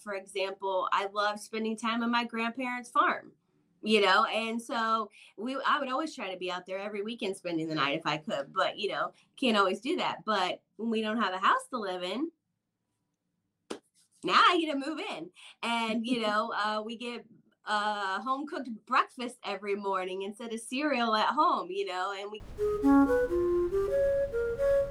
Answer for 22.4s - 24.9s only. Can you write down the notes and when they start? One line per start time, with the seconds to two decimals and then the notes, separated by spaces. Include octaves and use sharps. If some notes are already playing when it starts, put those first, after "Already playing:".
22.59 G#4
22.83 C#4
23.08 B4
23.29 F4
23.71 G4
23.90 C#5
24.32 A#4
24.57 C#5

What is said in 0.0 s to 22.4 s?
For example, I love spending time on my grandparents' farm you know and so we i would always try to be out there every weekend spending the night if i could but you know can't always do that but when we don't have a house to live in now I get to move in. And, you know, uh, we get uh, home cooked breakfast every morning instead of cereal at home, you know, and we